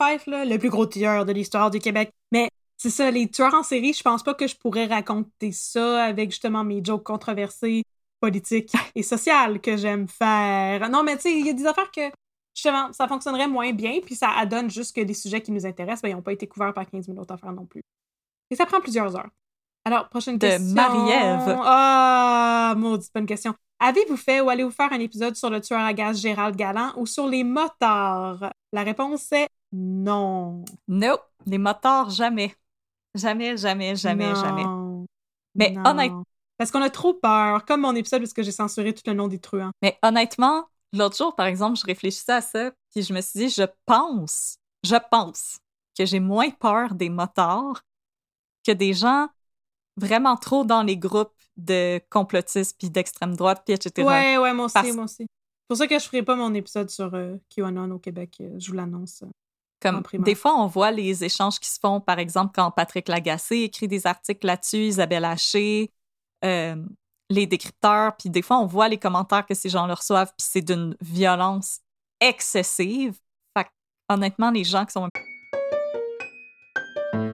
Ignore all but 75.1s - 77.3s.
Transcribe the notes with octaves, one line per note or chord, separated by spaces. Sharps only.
C#7
C#5
D5
A#4
D#7
G6
D5
A2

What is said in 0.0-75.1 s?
Fife, là, le plus gros tueur de l'histoire du Québec. Mais c'est ça, les tueurs en série, je pense pas que je pourrais raconter ça avec justement mes jokes controversés, politiques et sociales que j'aime faire. Non, mais tu sais, il y a des affaires que, justement, ça fonctionnerait moins bien, puis ça adonne juste que les sujets qui nous intéressent, ben, ils n'ont pas été couverts par 15 000 autres affaires non plus. Et ça prend plusieurs heures. Alors, prochaine De question. Marie-Ève. Ah, maudite bonne question. Avez-vous fait ou allez-vous faire un épisode sur le tueur à gaz Gérald Galland ou sur les motards? La réponse est non. Non, les motards, jamais. Jamais, jamais, jamais, Non. jamais. Mais honnêtement, Parce qu'on a trop peur, comme mon épisode parce que j'ai censuré tout le nom des truands. Mais honnêtement, l'autre jour, par exemple, je réfléchissais à ça, puis je me suis dit, je pense, je pense que j'ai moins peur des motards que des gens vraiment trop dans les groupes de complotistes, puis d'extrême droite, puis etc. Ouais, ouais, moi aussi, Parce- moi aussi. C'est pour ça que je ferai pas mon épisode sur euh, QAnon au Québec. euh, Je vous l'annonce. en Comme des fois, on voit les échanges qui se font, par exemple, quand Patrick Lagacé écrit des articles là-dessus, Isabelle Haché, euh, les décrypteurs, puis des fois, on voit les commentaires que ces gens-là reçoivent, puis c'est d'une violence excessive. Fait honnêtement, les gens qui sont un